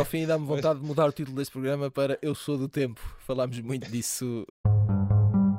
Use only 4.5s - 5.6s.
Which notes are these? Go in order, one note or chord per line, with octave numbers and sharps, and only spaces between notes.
G#2
G2
G#2
G3